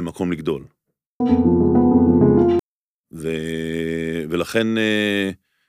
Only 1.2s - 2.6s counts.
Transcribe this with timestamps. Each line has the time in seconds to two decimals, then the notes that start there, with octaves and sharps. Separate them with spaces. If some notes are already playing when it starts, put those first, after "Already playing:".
Already playing: A#3 B3
1.29 F2
1.44 F3
1.60 G#3
1.75 B3
1.91 F2
2.06 F3
2.21 G#3
2.37 F4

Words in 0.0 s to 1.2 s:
מקום לגדול.